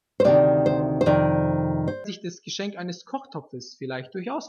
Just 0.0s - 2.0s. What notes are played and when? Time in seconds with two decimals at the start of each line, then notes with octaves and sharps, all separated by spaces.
0.20 C5
0.24 D2 C3 D#3 D5
0.66 C5
1.01 C5
1.06 F2 C3 D#3 D5
1.88 C5